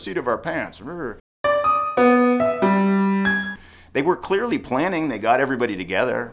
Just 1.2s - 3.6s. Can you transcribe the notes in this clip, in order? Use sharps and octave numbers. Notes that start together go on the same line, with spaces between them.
D5
D#6
B3
E5
G3
G#6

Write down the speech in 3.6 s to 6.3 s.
They were clearly planning. They got everybody together.